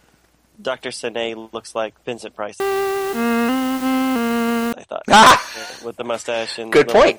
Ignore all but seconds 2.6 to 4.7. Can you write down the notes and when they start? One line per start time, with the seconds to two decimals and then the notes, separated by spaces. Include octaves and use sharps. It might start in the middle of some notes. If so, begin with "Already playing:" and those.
Already playing: G4
3.15 A#3
3.49 C4
3.82 C4
4.16 A#3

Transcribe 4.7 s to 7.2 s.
I thought Ah! with the mustache and Good the point.